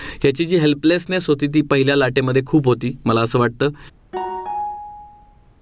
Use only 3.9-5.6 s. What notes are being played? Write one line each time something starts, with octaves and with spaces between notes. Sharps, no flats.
F#4 A#5
G#5